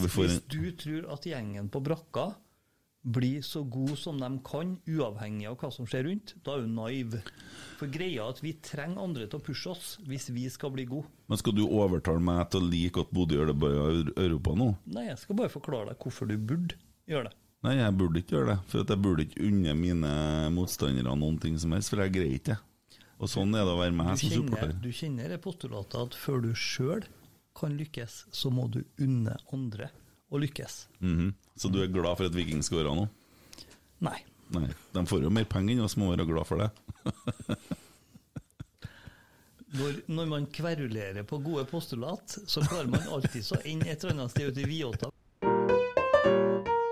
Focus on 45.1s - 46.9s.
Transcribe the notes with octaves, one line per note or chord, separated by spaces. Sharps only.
A#2 G3 A#4
B4
C5
D5
A#2 G3 C#5
A#4